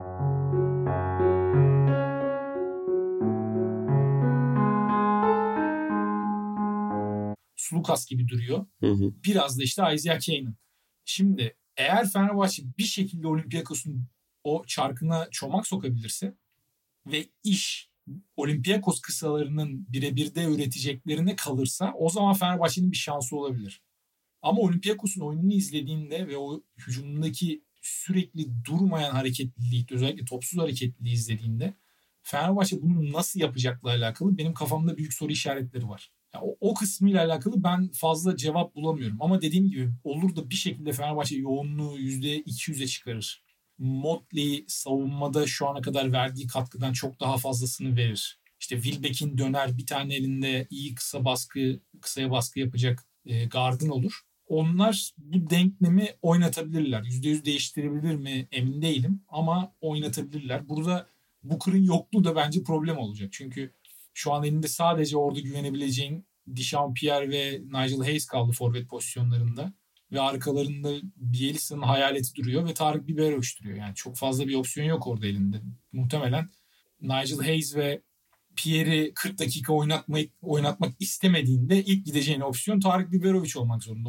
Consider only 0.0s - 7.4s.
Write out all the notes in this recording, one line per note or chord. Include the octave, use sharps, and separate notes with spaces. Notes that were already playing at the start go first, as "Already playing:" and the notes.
Already playing: F#2
C#3
F#3
F#2
F#3
C#3
C#4
C#4
F#4
F#3
A2
F#3
C#3
B3
G#3
G#3
A4
D#4
G#3
G#3
G#3
G#2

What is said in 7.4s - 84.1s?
Sulukas gibi duruyor. Hı hı. Biraz da işte Isaiah Kane'ın. Şimdi eğer Fenerbahçe bir şekilde Olympiakos'un o çarkına çomak sokabilirse ve iş Olympiakos kısalarının birebir de üreteceklerine kalırsa o zaman Fenerbahçe'nin bir şansı olabilir. Ama Olympiakos'un oyununu izlediğinde ve o hücumundaki sürekli durmayan hareketliliği, özellikle topsuz hareketliliği izlediğinde Fenerbahçe bunu nasıl yapacakla alakalı benim kafamda büyük soru işaretleri var. Yani o, o kısmıyla alakalı ben fazla cevap bulamıyorum. Ama dediğim gibi olur da bir şekilde Fenerbahçe yoğunluğu %200'e çıkarır. Motley savunmada şu ana kadar verdiği katkıdan çok daha fazlasını verir. İşte Wilbeck'in döner bir tane elinde iyi kısa baskı, kısaya baskı yapacak e, gardın olur. Onlar bu denklemi oynatabilirler. %100 değiştirebilir mi emin değilim ama oynatabilirler. Burada Booker'ın yokluğu da bence problem olacak. Çünkü şu an elinde sadece orada güvenebileceğin Dichampier ve Nigel Hayes kaldı forvet pozisyonlarında. Ve arkalarında Bielitsa'nın hayaleti duruyor ve Tarık Biberovic duruyor. Yani çok fazla bir opsiyon yok orada elinde. Muhtemelen Nigel Hayes ve Pierre'i 40 dakika oynatmayı, oynatmak istemediğinde ilk gideceğin opsiyon Tarık Biberovic olmak zorunda.